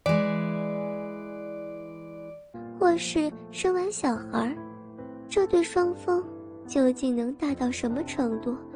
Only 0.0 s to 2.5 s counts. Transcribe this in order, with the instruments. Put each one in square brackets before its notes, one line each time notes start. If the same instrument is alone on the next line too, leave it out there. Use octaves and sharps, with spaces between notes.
[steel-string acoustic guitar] E3 G#3 [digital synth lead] D5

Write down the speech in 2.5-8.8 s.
或是生完小孩，这对双峰。究竟能大到什么程度，